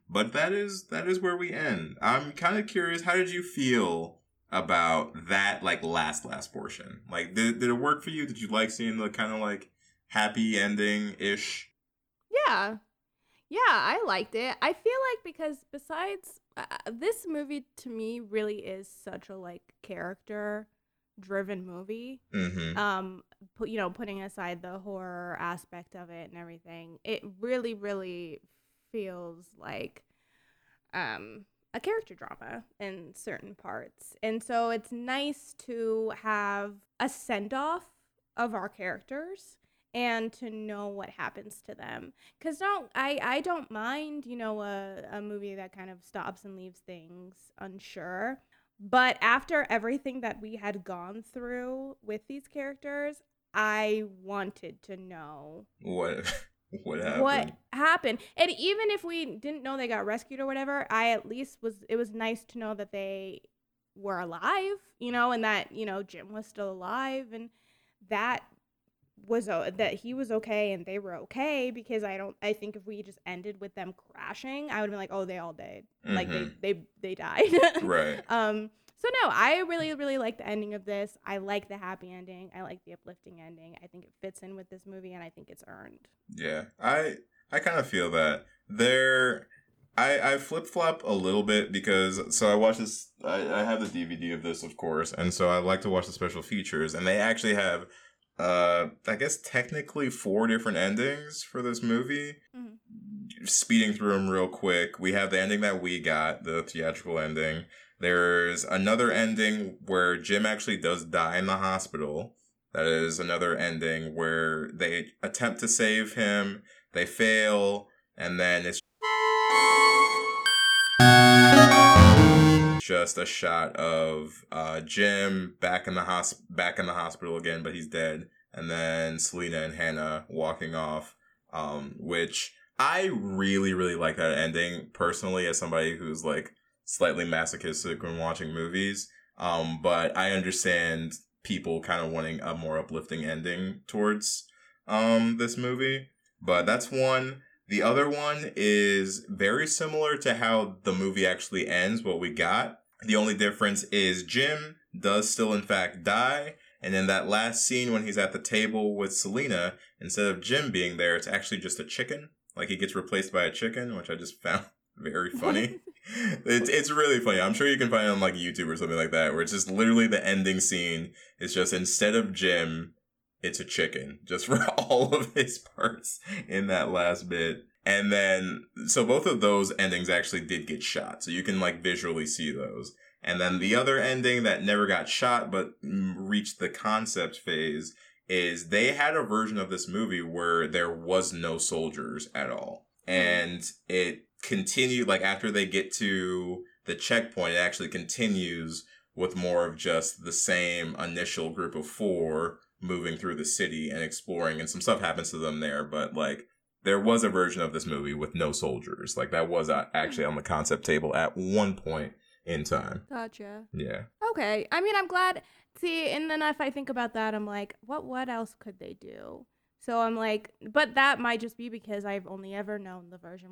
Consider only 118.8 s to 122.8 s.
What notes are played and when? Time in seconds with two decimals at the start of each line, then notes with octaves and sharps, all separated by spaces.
119.03 A4 B5 C6
119.52 C#6
120.46 G6
120.99 B2 F#5 G#6
121.52 C#4 D#5
121.71 G5 C#6
121.95 F2 A2
122.17 D#3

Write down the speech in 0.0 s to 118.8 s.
But that is that is where we end. I'm kind of curious. How did you feel about that? Like last last portion. Like did did it work for you? Did you like seeing the kind of like happy ending ish? Yeah. Yeah, I liked it. I feel like because besides uh, this movie to me really is such a like character driven movie. Mm-hmm. Um put you know, putting aside the horror aspect of it and everything. It really really feels like um a character drama in certain parts. And so it's nice to have a send off of our characters and to know what happens to them. Because don't I, I don't mind you know a, a movie that kind of stops and leaves things unsure. But after everything that we had gone through with these characters i wanted to know What what happened? what happened and even if we didn't know they got rescued or whatever i at least was it was nice to know that they were alive you know and that you know jim was still alive and that was o- that he was okay and they were okay because i don't i think if we just ended with them crashing i would have been like oh they all died like they Mhm. they they died Right. um so no i really really like the ending of this i like the happy ending i like the uplifting ending i think it fits in with this movie and i think it's earned Yeah, I I kind of feel that there. I I flip flop a little bit because so I watch this. I, I have the DVD of this, of course, and so I like to watch the special features, and they actually have. Uh, I guess technically four different endings for this movie. Mhm. Speeding through them real quick, we have the ending that we got, the theatrical ending. There's another ending where Jim actually does die in the hospital. That is another ending where they attempt to save him, they fail, and then it's